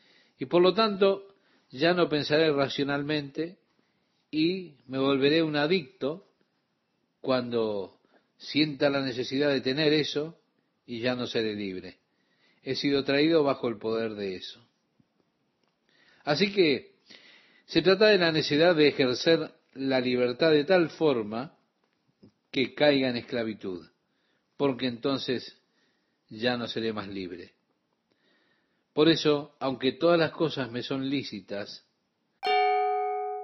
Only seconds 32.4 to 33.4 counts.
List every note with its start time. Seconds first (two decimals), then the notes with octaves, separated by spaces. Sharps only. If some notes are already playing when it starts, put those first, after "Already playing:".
32.43 G#4 F#5 G5